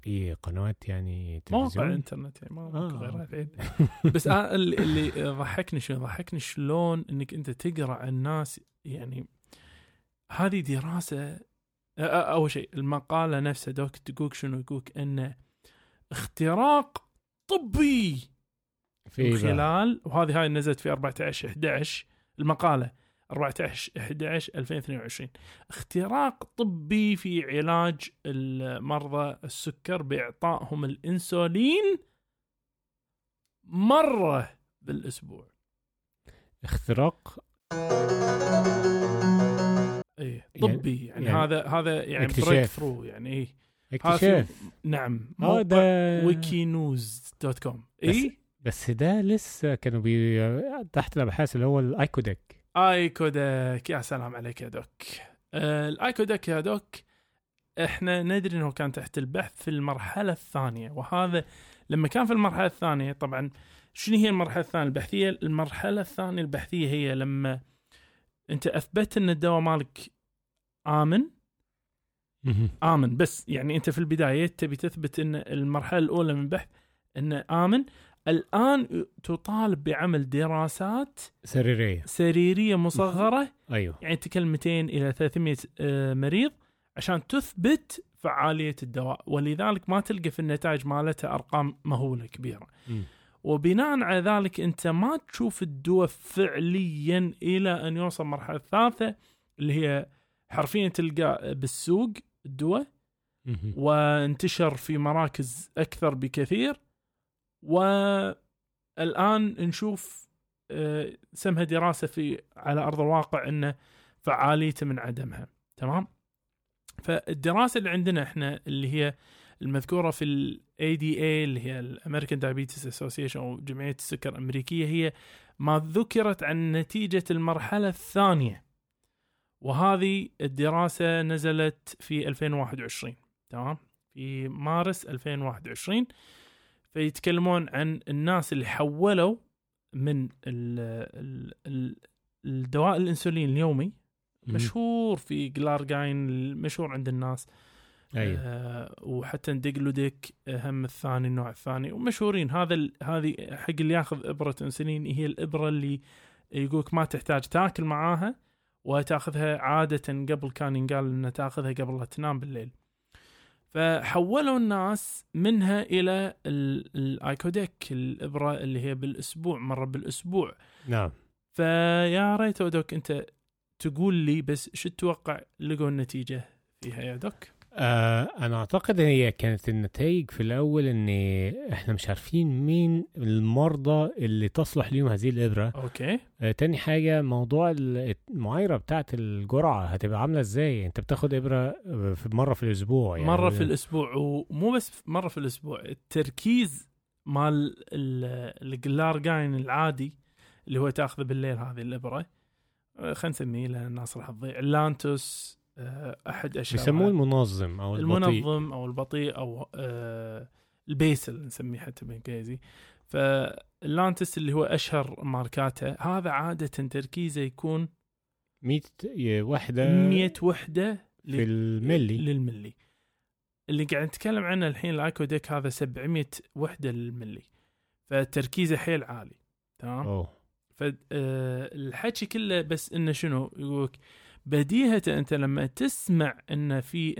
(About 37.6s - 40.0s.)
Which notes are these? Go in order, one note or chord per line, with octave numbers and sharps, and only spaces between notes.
E3
B2 A#3
F#3
A#3
B2 B3
C#4
F#3
E4
A#2 F#4
F#3
A#2
F#3
B2
F#3
B2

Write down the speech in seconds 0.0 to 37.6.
إيه قنوات يعني مواقع تلفزيون؟ الانترنت يعني ما آه. غيرها بعيد بس أنا اللي, اللي ضحكني شو؟ ضحكني شلون إنك أنت تقرأ عن الناس يعني. هذه دراسة أول شيء المقالة نفسها دوك تقولك شنو؟ يقولك انه اختراق طبي في. خلال وهذه هاي نزلت في 14 11 المقالة 14 11 2022 اختراق طبي في علاج المرضى السكر بإعطائهم الإنسولين مرة بالأسبوع. اختراق؟